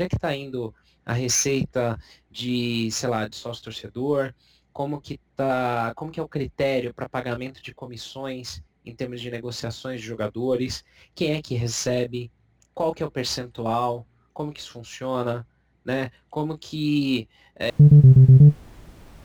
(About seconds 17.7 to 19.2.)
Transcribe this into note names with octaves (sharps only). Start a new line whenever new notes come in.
D3
D3
C3
C3
C3
D3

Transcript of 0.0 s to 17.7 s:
é que está indo a receita de, sei lá, de sócio torcedor, como que tá, como que é o critério para pagamento de comissões em termos de negociações de jogadores, quem é que recebe, qual que é o percentual, como que isso funciona, né? Como que é,